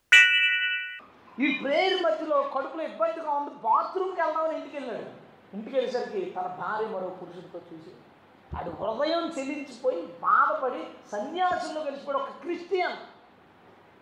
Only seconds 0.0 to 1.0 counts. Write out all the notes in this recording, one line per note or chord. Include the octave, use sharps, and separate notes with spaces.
F#6 A#6 B6 D7 E7 F#7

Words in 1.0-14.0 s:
ఈ ప్రేయర్ మధ్యలో కడుపులో ఇబ్బందిగా ఉంది. బాత్రూమ్కి వెళ్దామని ఇంటికి వెళ్ళాడు. ఇంటికి వెళ్ళేసరికి తన భార్య మరో పురుషుడితో చూసి అది హృదయం చెల్లించిపోయి బాధపడి సన్యాసుల్లో కలిసిపోయి ఒక క్రిస్టియన్.